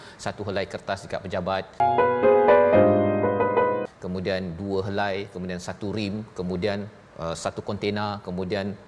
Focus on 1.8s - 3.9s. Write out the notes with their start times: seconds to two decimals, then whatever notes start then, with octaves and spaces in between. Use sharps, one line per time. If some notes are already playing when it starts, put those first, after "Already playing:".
Already playing: B2 F5 G#5
1.98 B4
2.23 G#4 C5
2.48 B4 D5
2.73 G#2 G3 D4 F4 C5 D#5
3.23 B4
3.40 B4
3.57 B4